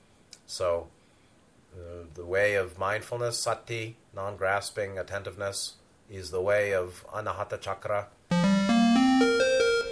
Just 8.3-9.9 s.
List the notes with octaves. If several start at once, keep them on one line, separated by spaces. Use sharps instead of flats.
F3
G3
A#3
C4
A#4
C5
A#4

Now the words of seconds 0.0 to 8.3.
So, uh, the way of mindfulness, sati, non grasping attentiveness, is the way of anahata chakra,